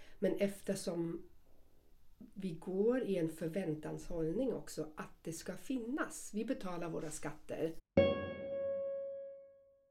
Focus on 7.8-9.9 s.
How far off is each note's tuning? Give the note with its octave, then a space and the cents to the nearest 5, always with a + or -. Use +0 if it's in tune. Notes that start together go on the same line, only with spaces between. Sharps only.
C#5 -10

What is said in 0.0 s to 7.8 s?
men eftersom vi går i en förväntanshållning också att det ska finnas. Vi betalar våra skatter